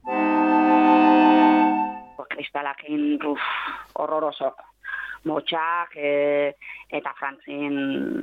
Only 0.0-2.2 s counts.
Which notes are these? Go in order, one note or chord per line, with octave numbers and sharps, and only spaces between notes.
C3 G#3 B3 D#4 A5